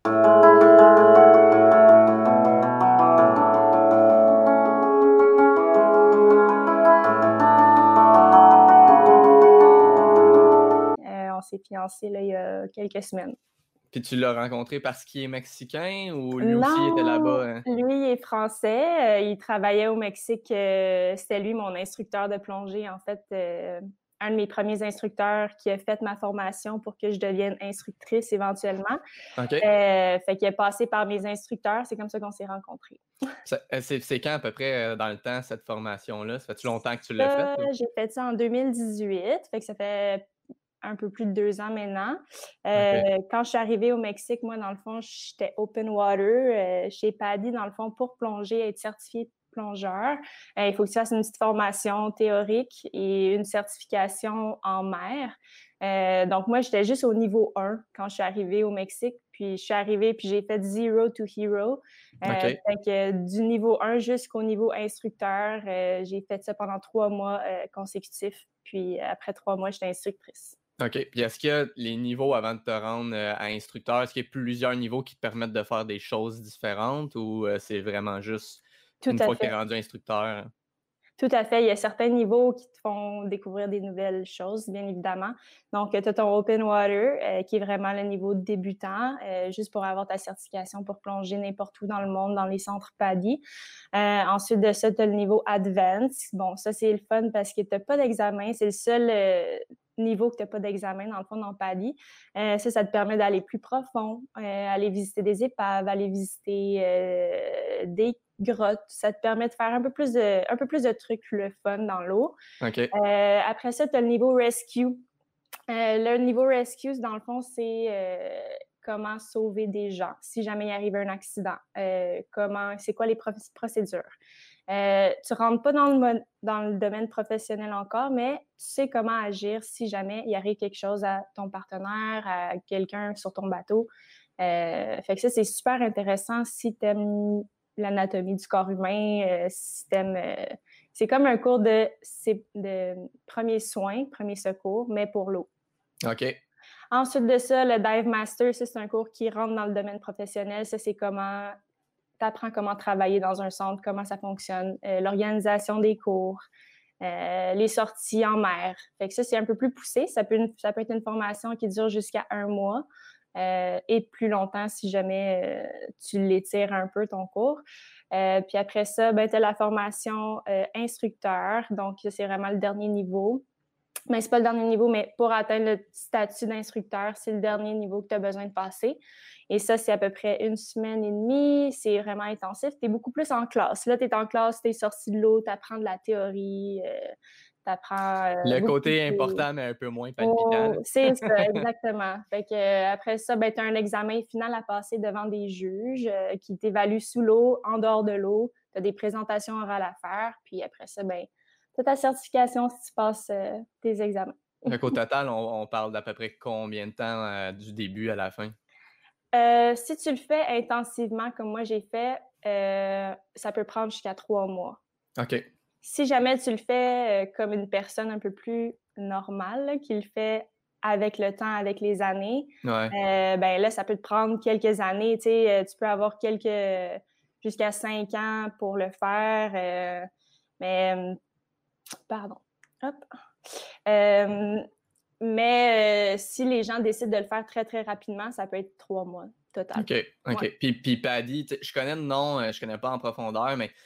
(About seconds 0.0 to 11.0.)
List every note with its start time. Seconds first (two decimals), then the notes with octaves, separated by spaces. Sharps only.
0.05 A2
0.24 G#3
0.43 E4
0.61 A2
0.78 G#3
0.97 A2
1.15 F#4
1.34 F#4
1.52 A2
1.71 A2
1.89 A2
2.07 A2
2.25 B2
2.45 B2
2.62 B2
2.80 F#3
2.99 E3
3.18 A2
3.36 D4
3.54 A2
3.73 A2
3.91 A2
4.10 A2
4.28 C#4
4.46 C#4
4.65 G#4
4.83 G#4
5.02 C#4
5.19 C#4
5.38 C#4
5.56 E3
5.74 G#3
5.94 C#4
6.12 G#3
6.30 C#4
6.49 B4
6.67 E4
6.85 E4
7.04 A2
7.22 A2
7.40 D4
7.58 D4
7.77 D4
7.96 A3
8.14 F#3
8.32 F#3
8.51 B4
8.68 F#4
8.88 C#3
9.06 G#3
9.24 C#3
9.42 F#4
9.60 D4
9.79 A2
9.97 G#3
10.16 A2
10.34 D4
10.52 A4
10.71 A4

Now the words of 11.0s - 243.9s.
on s'est fiancés là, il y a quelques semaines. Puis tu l'as rencontré parce qu'il est mexicain ou lui aussi était là-bas? Hein? Lui, il est français. Euh, il travaillait au Mexique. Euh, c'était lui, mon instructeur de plongée, en fait. Euh, un de mes premiers instructeurs qui a fait ma formation pour que je devienne instructrice éventuellement. OK. fait qu'il est passé par mes instructeurs. C'est comme ça qu'on s'est rencontrés. C'est quand à peu près dans le temps cette formation-là? Ça fait-tu longtemps que tu l'as fait? J'ai fait ça en 2018. Fait que ça fait un peu plus de deux ans maintenant. Euh, quand je suis arrivée au Mexique, moi, dans le fond, j'étais open water euh, chez PADI, dans le fond, pour plonger, être certifié plongeur. Euh, il faut que tu fasses une petite formation théorique et une certification en mer. donc, moi, j'étais juste au niveau 1 quand je suis arrivée au Mexique. Puis, je suis arrivée, puis j'ai fait Zero to Hero. Fait que du niveau 1 jusqu'au niveau instructeur, j'ai fait ça pendant trois mois consécutifs. Puis, après trois mois, j'étais instructrice. OK. Puis est-ce qu'il y a les niveaux avant de te rendre euh, à instructeur? Est-ce qu'il y a plusieurs niveaux qui te permettent de faire des choses différentes ou euh, c'est vraiment juste une fois que tu es rendu instructeur? Tout à fait. Il y a certains niveaux qui te font découvrir des nouvelles choses, bien évidemment. Donc, tu as ton Open Water, euh, qui est vraiment le niveau débutant, juste pour avoir ta certification pour plonger n'importe où dans le monde, dans les centres PADI. ensuite de ça, tu as le niveau Advanced. Bon, ça, c'est le fun parce que tu n'as pas d'examen. C'est le seul niveau que tu n'as pas d'examen, dans le fond, dans PADI. Euh, ça, ça te permet d'aller plus profond, euh, aller visiter des épaves, aller visiter euh, des grottes. Ça te permet de faire un peu plus de, un peu plus de trucs le fun dans l'eau. après ça, tu as le niveau rescue. le niveau rescue, dans le fond, c'est comment sauver des gens si jamais il arrive un accident? comment, c'est quoi les procédures? Euh, tu rentres pas dans le, dans le domaine professionnel encore, mais tu sais comment agir si jamais il arrive quelque chose à ton partenaire, à quelqu'un sur ton bateau. Euh, fait que ça, c'est super intéressant si tu aimes l'anatomie du corps humain, euh, si t'aimes... Euh, c'est comme un cours de, de premiers soins, premiers secours, mais pour l'eau. OK. Ensuite de ça, le Dive Master, c'est un cours qui rentre dans le domaine professionnel. Ça, c'est comment apprends comment travailler dans un centre, comment ça fonctionne, l'organisation des cours, les sorties en mer. Fait ça, c'est un peu plus poussé. Ça peut, être une formation qui dure jusqu'à un mois. et plus longtemps si jamais tu l'étires un peu ton cours. puis après ça, ben, tu as la formation instructeur. Donc, c'est vraiment le dernier niveau mais c'est pas le dernier niveau, mais pour atteindre le statut d'instructeur, c'est le dernier niveau que tu as besoin de passer. Et ça, c'est à peu près une semaine et demie. C'est vraiment intensif. Tu es beaucoup plus en classe. Là, tu es en classe, tu es sorti de l'eau, tu apprends de la théorie, euh, tu apprends. Euh, le côté important, mais un peu moins palpitant. Oh, c'est ça, exactement. fait que, euh, après ça, ben, tu as un examen final à passer devant des juges qui t'évaluent sous l'eau, en dehors de l'eau. Tu as des présentations orales à faire. Puis après ça, ben, ta certification si tu passes euh, tes examens. Donc, au total, on, parle d'à peu près combien de temps euh, du début à la fin? Euh, si tu le fais intensivement comme moi j'ai fait, ça peut prendre jusqu'à trois mois. OK. Si jamais tu le fais comme une personne un peu plus normale, qui le fait avec le temps, avec les années, ben là, ça peut te prendre quelques années. Tu, sais, tu peux avoir quelques jusqu'à cinq ans pour le faire. mais Pardon. Hop. Euh, mais euh, si les gens décident de le faire très, très rapidement, ça peut être trois mois total. OK, OK. Puis, puis Paddy, je connais le nom, euh, je connais pas en profondeur, mais